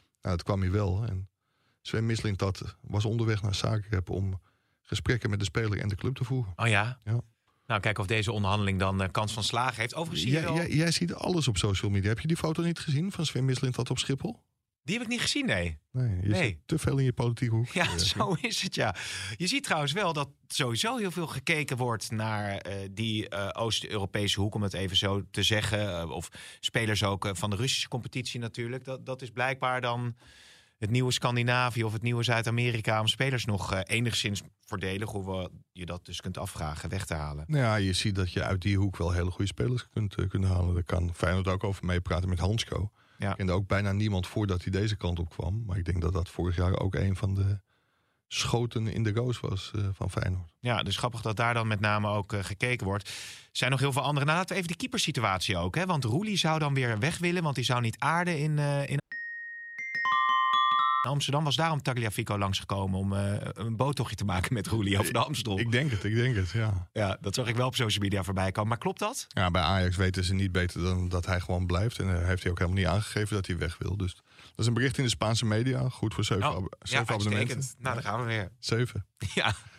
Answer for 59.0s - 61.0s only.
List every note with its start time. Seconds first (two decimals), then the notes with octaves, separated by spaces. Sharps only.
59.12 A#6
59.79 C7
59.95 A#6
60.05 C6
60.12 D6
60.29 C6
60.53 D6
60.71 D6
60.79 E6